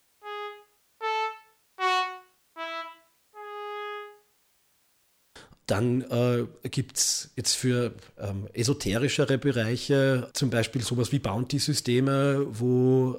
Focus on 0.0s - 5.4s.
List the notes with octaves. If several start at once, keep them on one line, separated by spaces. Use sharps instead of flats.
G#4
A4
F#4
E4
G#4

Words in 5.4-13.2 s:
Dann äh, gibt es jetzt für ähm, esoterischere Bereiche zum Beispiel sowas wie Bounty-Systeme, wo